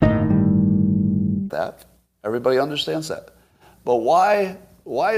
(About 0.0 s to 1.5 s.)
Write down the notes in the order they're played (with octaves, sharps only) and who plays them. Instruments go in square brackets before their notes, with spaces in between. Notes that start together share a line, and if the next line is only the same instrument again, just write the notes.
[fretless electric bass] G1 A2 D#3 [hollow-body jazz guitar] D#2 D#4 D#5
[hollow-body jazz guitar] G3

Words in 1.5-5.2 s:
that. Everybody understands that. But why, why